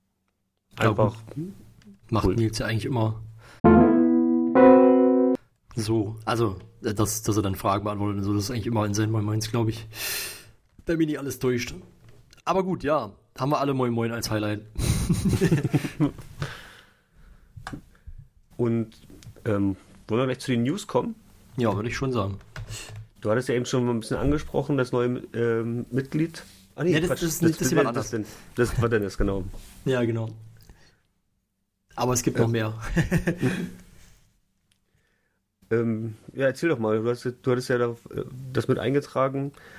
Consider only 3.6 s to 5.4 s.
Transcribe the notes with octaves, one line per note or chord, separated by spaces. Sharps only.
E2 A3 F4 A4
B3 E4
C4 F#4 B4 C5